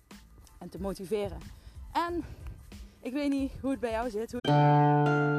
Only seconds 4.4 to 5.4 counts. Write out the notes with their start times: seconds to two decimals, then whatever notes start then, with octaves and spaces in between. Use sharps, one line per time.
4.45 D3 G5
5.06 F5